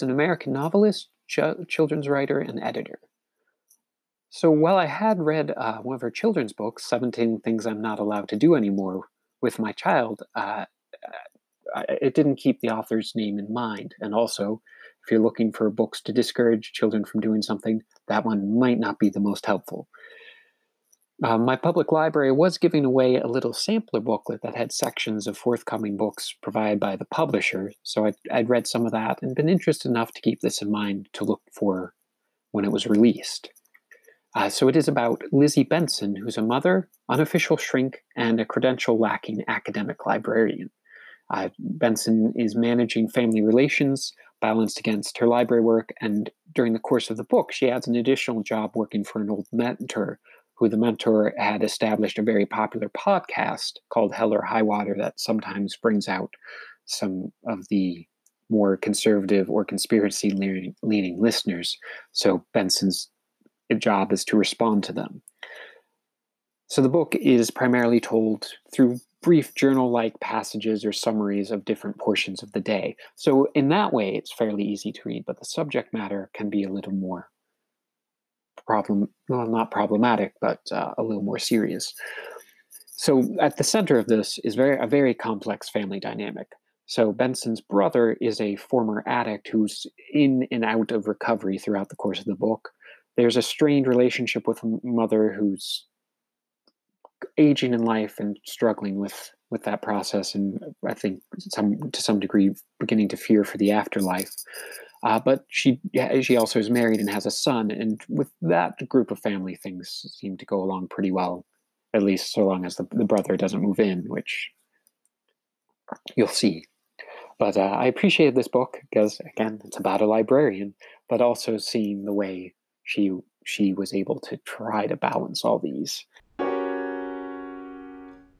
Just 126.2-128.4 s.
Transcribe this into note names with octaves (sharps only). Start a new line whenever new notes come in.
C#4 F#4 G4 A#4 B4 C#5